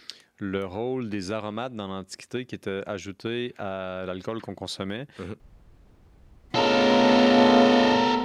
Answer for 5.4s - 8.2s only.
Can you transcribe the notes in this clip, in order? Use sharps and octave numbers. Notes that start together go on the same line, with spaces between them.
C#3 A3 B3 D4 F4 A4 A#4 D#5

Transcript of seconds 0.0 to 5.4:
le rôle des aromates dans l'Antiquité qui étaient ajoutés à l'alcool qu'on consommait Mhm.